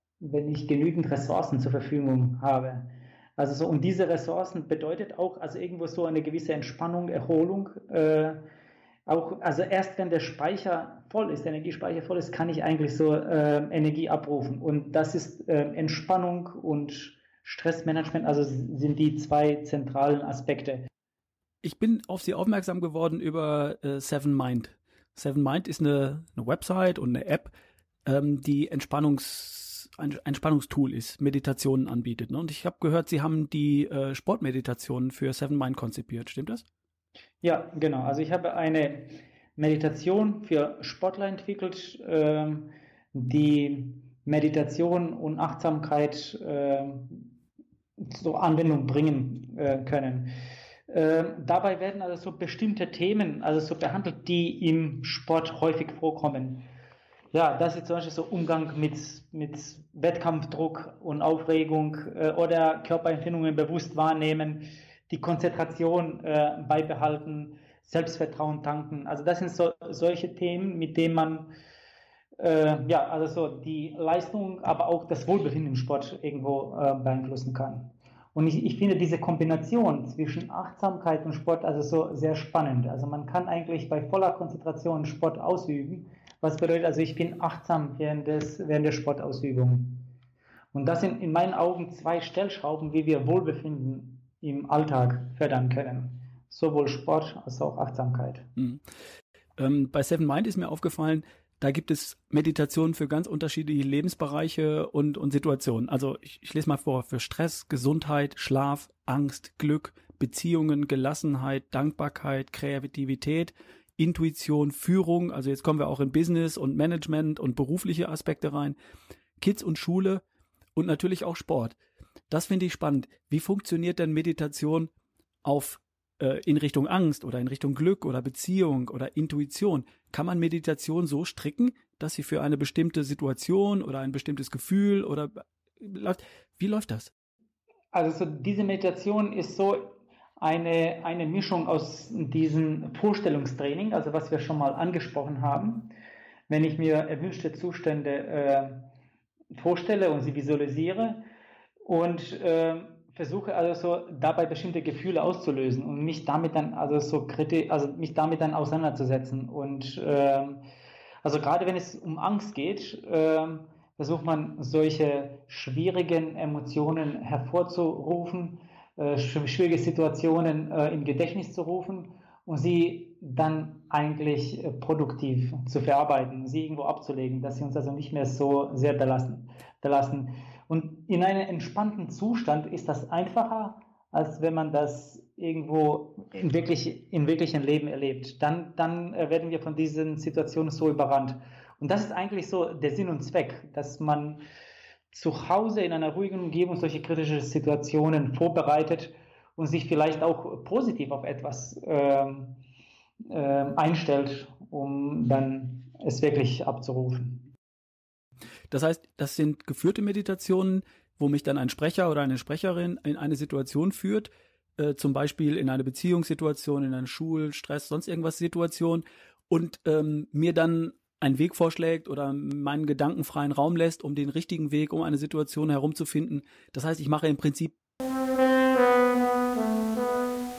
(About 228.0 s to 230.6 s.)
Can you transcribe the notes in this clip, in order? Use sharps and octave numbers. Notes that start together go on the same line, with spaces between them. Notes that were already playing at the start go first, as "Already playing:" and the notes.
Already playing: C4
C4
B3
B3
A3
B3